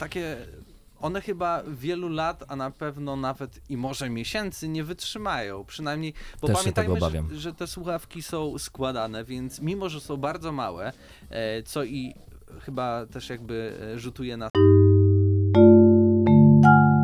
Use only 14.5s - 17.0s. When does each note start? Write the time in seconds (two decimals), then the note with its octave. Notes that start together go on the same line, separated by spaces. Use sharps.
14.55 G2 D#4 G4
15.55 A3 F4 D5
16.26 D3 A3
16.63 F#5 G#5 F6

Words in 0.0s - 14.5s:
takie. One chyba wielu lat, a na pewno nawet i może miesięcy nie wytrzymają. Przynajmniej, bo Też pamiętajmy, że, że te słuchawki są składane, więc mimo, że są bardzo małe, e, co i chyba też jakby e, rzutuje na